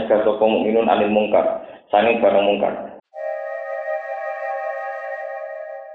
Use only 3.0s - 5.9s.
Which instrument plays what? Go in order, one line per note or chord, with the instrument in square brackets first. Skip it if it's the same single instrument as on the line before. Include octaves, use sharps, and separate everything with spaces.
[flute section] C#5 D#5 E5 G5